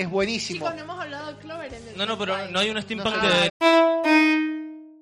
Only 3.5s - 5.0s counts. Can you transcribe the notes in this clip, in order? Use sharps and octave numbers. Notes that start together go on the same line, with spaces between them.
E4
D#4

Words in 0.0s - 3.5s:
es buenísimo. Chicos, no hemos hablado de Clover en el No, no, pero no hay un steampunk No, de Ah,